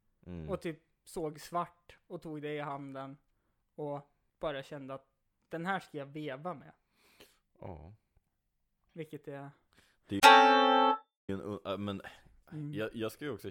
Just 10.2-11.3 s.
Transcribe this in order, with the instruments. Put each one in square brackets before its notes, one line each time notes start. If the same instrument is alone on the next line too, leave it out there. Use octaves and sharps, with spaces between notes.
[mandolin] C4 C#4 A4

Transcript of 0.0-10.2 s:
Mm. och typ såg svart och tog det i handen och bara kände att den här ska jag veva med. Ja. Vilket är... Det